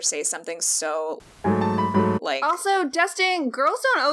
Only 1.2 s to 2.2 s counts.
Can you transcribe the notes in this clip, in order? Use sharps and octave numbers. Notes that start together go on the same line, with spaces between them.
G#2 F#3 A3 G#5
A5
B5
G#2 F#3 A3 B5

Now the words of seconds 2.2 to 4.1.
like, Also, Dustin, girls don't owe